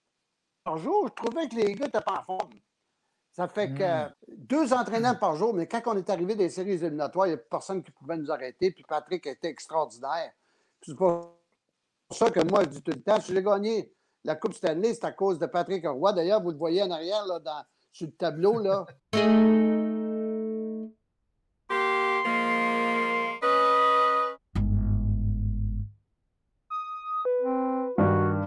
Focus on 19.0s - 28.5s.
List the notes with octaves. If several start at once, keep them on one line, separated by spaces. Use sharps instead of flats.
A3 D#4 G#4
A#3 G4 C6
F3 G#3 A#3
C#4 B4 D#5
G1 G#2
D#6
B4
C4
G2 D#3 F#4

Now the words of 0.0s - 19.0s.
par jour. Je trouvais que les gars n'étaient pas en forme. Ça fait que hmm. deux entraînements par jour, mais quand on est arrivé des séries éliminatoires, il n'y a personne qui pouvait nous arrêter. Puis Patrick était extraordinaire. C'est pour ça que moi, je dis tout le temps, si j'ai gagné la Coupe Stanley, c'est à cause de Patrick Roy. D'ailleurs, vous le voyez en arrière, là, dans, sur le tableau, là.